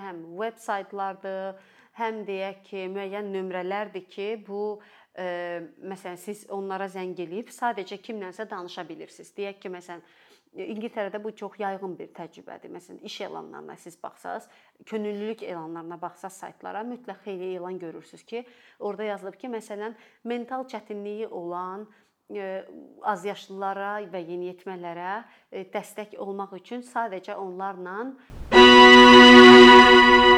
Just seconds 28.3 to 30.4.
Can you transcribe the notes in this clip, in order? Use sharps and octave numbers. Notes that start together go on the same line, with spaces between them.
B3 F#4 B5